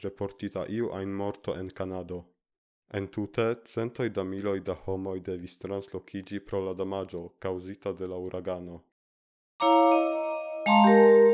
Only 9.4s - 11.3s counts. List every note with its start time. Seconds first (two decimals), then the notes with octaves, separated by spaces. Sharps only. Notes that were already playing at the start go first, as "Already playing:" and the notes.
9.60 E4 C#5 F5 A#5 D6
9.92 D#5
10.66 G#3 F5 A5 A#5 C6
10.84 G4 A#4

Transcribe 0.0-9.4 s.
reportita iu ein morto en Canado. En tute, centoi da miloi da homoi devis translocigi pro la damagio causita de la uragano.